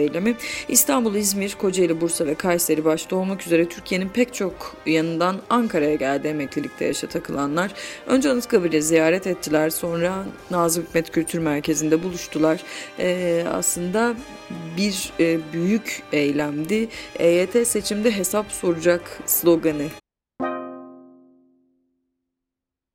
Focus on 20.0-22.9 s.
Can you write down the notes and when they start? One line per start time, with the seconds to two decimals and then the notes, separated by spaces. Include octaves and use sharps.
20.40 C4 F4 D#5 G5